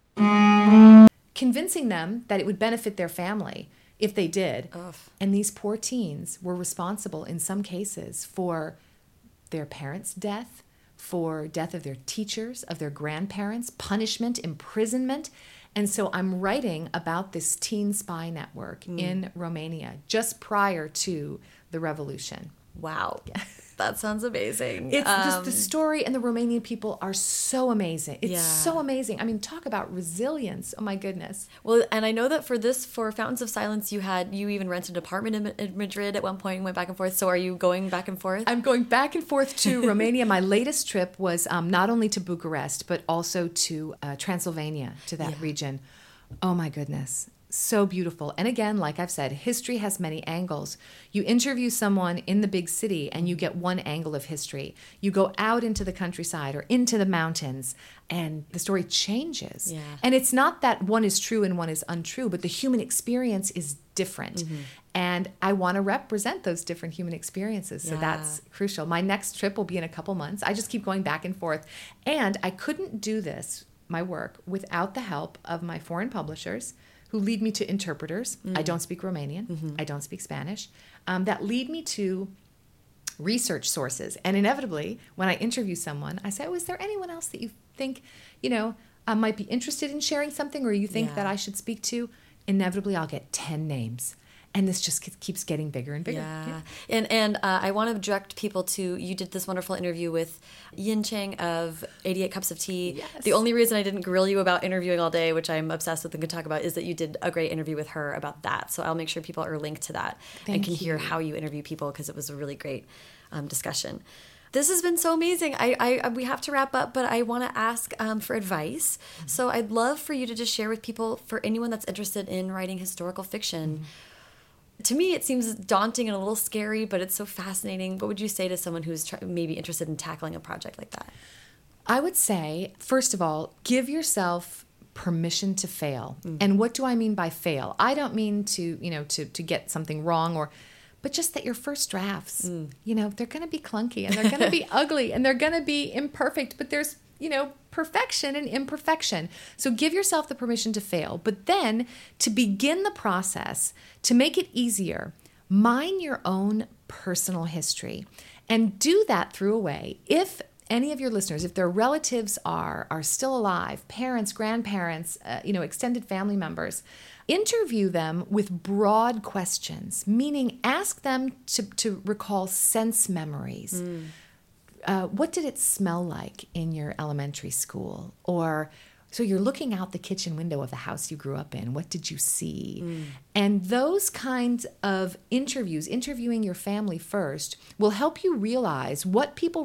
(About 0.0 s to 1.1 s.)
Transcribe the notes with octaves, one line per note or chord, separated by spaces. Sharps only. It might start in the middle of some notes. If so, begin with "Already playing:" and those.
G#3
A3